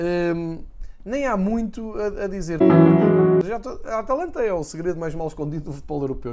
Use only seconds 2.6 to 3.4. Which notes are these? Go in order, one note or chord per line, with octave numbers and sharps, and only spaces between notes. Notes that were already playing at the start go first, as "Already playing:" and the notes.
Already playing: F#3 C#4 E4
E3
F#3
G#3
F#4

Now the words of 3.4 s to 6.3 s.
Já to, a Atalanta é o segredo mais mal escondido do futebol europeu.